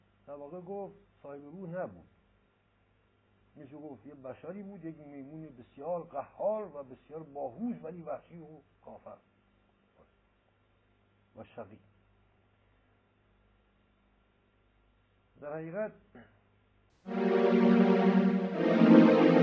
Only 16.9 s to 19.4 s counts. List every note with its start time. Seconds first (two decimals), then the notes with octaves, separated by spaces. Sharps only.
17.03 F#3 G3 A#3
18.50 E3 F3 A3 A#3 C4 D#4